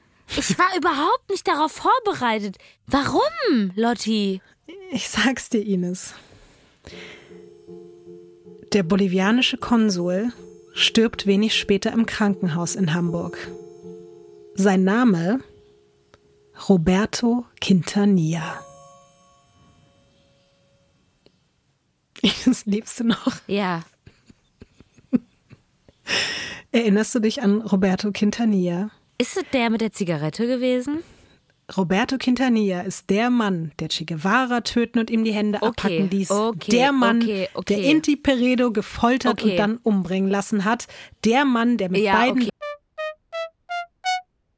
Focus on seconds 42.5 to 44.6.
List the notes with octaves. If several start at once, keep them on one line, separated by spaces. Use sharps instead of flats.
D5
D#5
E5
F5
F#5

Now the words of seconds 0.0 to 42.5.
Ich war überhaupt nicht darauf vorbereitet. Warum, Lotti? Ich sag's dir, Ines. Der bolivianische Konsul stirbt wenig später im Krankenhaus in Hamburg. Sein Name Roberto Quintanilla. Ines, lebst du noch? Ja. Erinnerst du dich an Roberto Quintanilla? Ist es der mit der Zigarette gewesen? Roberto Quintanilla ist der Mann, der Che Guevara töten und ihm die Hände Okay, abhacken ließ. okay, der Mann, okay, okay. der Inti Peredo gefoltert Okay. und dann umbringen lassen hat. Der Mann, der mit Ja, beiden okay.